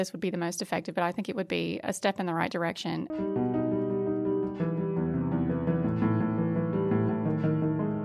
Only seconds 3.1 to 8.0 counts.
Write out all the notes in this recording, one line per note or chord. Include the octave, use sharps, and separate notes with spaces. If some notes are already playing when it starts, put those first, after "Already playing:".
Already playing: D#4
G3
B2
D#4
G3
G3
D#4
G3
G3
E3
G3
E2
C3
E2
E3
E3
A2
A2
A2
E3
E3
G3
A2
A2
D#3
D#3
D#3
G#3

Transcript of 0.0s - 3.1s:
this would be the most effective, but I think it would be a step in the right direction